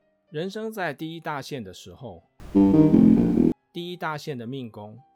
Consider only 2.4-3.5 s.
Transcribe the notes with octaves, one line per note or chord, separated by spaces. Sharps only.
G2
D#3
F1
A#1
E1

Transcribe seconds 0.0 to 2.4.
人生在第一大限的时候，